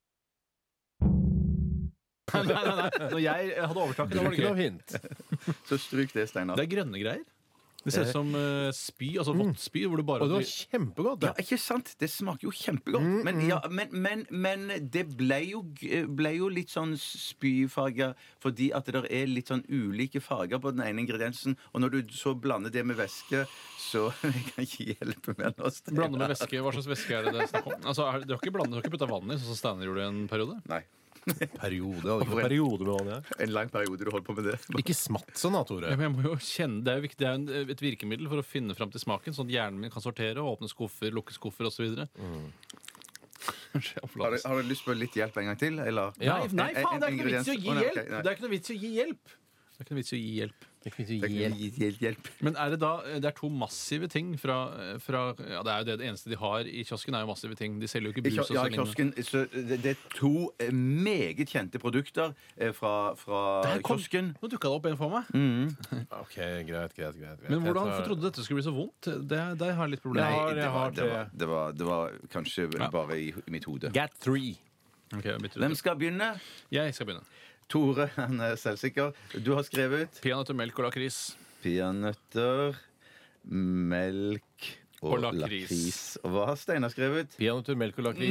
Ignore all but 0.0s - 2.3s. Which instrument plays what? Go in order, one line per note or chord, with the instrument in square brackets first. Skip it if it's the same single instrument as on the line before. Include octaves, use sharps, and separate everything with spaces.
[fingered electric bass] D#1 C#2 D#3 F#3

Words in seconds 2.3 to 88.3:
Nei, nei, nei. Når jeg hadde overtaket, da var det gøy. hint. Så stryk det, Steinar. Det er grønne greier. Det ser ut som eh, spy, altså vått spy, hvor du bare Og det var kjempegodt. Ja, det. ikke sant? Det smaker jo kjempegodt. Men, ja, men, men, men det ble jo, g- ble jo litt sånn spyfarga fordi at det der er litt sånn ulike farger på den ene ingrediensen. Og når du så blander det med væske, så Jeg kan ikke hjelpe med noe Steinar. Blande med væske. Hva slags væske er det det er snakk om? Altså, er, du har ikke blandet, du har ikke putta vann i, sånn som Steinar gjorde en periode? Nei. Periode. Hadde ikke noen periode med vann, jeg. En lang periode du holdt på med det. Ikke smatt sånn, da, Tore. Ja, men jeg må jo kjenne, Det er jo viktig, det er en, et virkemiddel for å finne fram til smaken, sånn at hjernen min kan sortere, åpne skuffer, lukke skuffer osv. Mm. Har du, har du lyst på litt hjelp en gang til, eller? Ja. Nei, nei, faen, det er ikke noe vits i å gi hjelp! Det er ikke noe vits i å gi hjelp. Det er ikke noe vits i å gi hjelp. Det er ikke Det vits i å gi hjelp, hjelp. Men er det da Det er to massive ting fra, fra ja, Det er jo det, det eneste de har i kiosken, er jo massive ting. De selger jo ikke I brus kio- og Ja, i lignende. kiosken. Så det, det er to eh, meget kjente produkter eh, fra, fra Der kom- kiosken. Nå dukka det opp en for meg. Ok, greit, greit, greit, greit. Men hvordan Jeg tar- trodde du dette skulle bli så vondt? Det, det har jeg litt problemer. har- det jeg var, har det, var, det, var, det var kanskje Ja. bare i, i mitt hode. Get three. Ok, jeg bytter ut. Hvem skal begynne? Jeg skal begynne. Tore, han er selvsikker. Du har skrevet Peanøtter, melk og lakris. peanøtter, melk og, Og lakris. lakris. Og hva har Steinar skrevet? Peanøtter, melk og lakris.